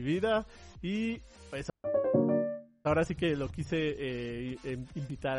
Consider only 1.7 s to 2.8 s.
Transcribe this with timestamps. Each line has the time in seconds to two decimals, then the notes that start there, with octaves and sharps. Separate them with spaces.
1.84 D5
1.94 C#5
2.04 C5
2.13 D3 F#3 A#3 C#5
2.29 D5